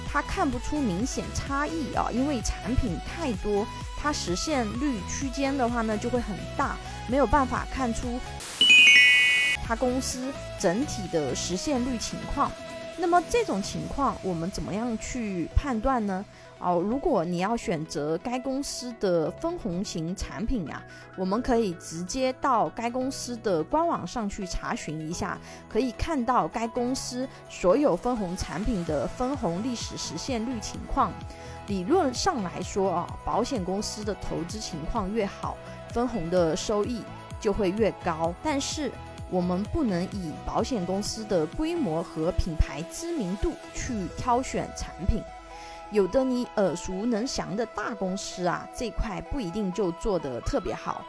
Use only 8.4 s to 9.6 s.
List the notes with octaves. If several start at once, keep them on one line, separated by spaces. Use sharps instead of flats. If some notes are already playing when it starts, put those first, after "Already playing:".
F#7
D#7
F7
C#7
B6